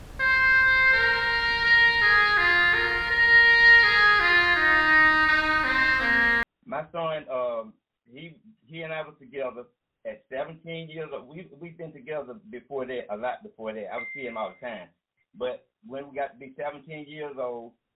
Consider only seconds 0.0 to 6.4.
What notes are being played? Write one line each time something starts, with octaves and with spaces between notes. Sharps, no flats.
C5
A#4
A#4
G#4
F4
A#4
A#4
G#4
F4
D#4
D#4
C4
A#3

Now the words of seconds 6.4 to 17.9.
my son, um, he he and I was together at 17 years old. We we've been together before that, a lot before that. I would see him all the time. But when we got to be 17 years old,